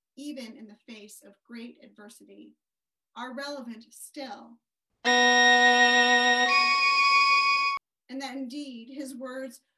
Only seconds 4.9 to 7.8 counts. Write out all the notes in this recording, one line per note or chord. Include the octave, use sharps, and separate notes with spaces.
B3 A#6
C#6 D#7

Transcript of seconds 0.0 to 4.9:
even in the face of great adversity, are relevant still,